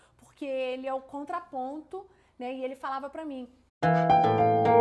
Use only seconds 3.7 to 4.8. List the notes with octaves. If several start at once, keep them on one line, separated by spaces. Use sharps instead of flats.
E3 F5
G5
A2
F5
A#3 F5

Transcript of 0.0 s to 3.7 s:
porque ele é o contraponto, né? E ele falava para mim,